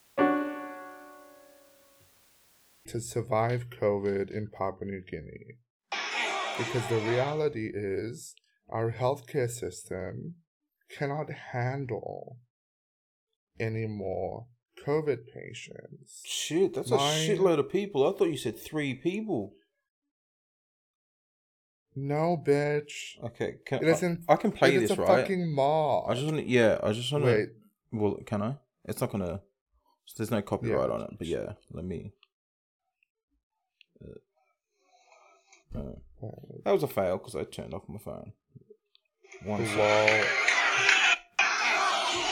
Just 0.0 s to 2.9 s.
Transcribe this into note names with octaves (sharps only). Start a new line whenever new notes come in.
C#4 D4 F#4